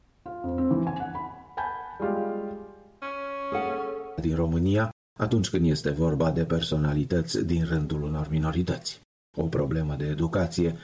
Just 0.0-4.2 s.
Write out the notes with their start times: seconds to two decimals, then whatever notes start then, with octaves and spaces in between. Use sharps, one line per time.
0.26 F4
0.43 F2
0.58 C4
0.71 E3
0.87 G#5
1.00 F#5
1.15 B5
1.57 F#5 G#5 A5 B5 G6
2.00 G3 G#3 F4 G4
3.02 C#4
3.52 G#4 A4 F#5